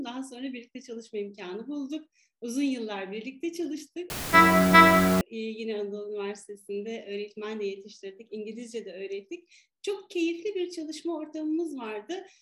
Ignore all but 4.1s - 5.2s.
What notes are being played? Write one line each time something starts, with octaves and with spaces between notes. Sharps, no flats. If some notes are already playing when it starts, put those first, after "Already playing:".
F#2 E4
F#2 E4